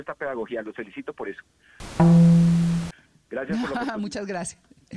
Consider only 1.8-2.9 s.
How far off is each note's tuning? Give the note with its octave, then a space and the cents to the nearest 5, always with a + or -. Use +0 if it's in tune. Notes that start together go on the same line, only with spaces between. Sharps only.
E3 +45